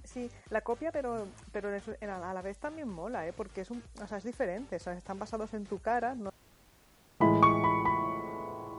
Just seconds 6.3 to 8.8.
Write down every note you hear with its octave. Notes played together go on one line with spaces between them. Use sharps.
A2 E3 G#3 B5
C#6
B5
B5